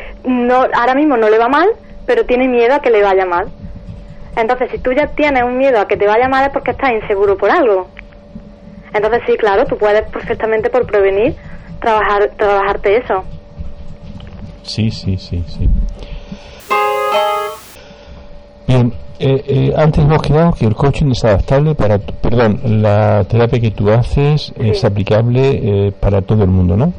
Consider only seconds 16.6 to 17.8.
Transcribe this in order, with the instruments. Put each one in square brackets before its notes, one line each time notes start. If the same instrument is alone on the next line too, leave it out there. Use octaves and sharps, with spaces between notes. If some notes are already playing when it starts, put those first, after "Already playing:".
[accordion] G#4 [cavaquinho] C5 C#5
[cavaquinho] A4 D#5 C#6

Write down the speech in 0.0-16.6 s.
no, ahora mismo no le va mal, pero tiene miedo a que le vaya mal. Entonces, si tú ya tienes un miedo a que te vaya mal es porque estás inseguro por algo. Entonces, sí, claro, tú puedes perfectamente por prevenir trabajar trabajarte eso. Sí, sí, sí, sí.